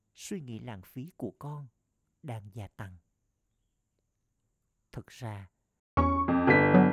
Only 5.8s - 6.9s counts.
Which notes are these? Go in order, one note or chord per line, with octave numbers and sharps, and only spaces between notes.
E2 C#4 C#6
F2
G1 B6
F#3 B3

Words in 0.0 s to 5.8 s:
suy nghĩ lãng phí của con đang gia tăng. Thực ra,